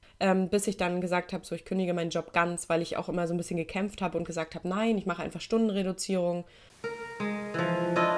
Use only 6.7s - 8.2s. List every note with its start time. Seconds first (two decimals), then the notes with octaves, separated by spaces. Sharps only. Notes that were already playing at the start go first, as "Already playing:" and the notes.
6.84 A#4
7.20 G#3
7.54 E3 F3
7.96 D4 E4 F4 D#5